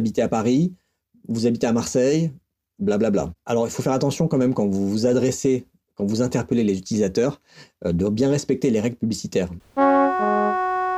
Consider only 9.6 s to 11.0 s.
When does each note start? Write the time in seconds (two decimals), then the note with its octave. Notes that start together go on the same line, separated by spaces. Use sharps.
9.78 C#4 F#4
10.20 G#3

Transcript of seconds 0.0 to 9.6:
habitez à Paris, vous habitez à Marseille, blablabla. Bla bla. Alors il faut faire attention quand même quand vous vous adressez quand vous interpellez les utilisateurs, euh, de bien respecter les règles publicitaires.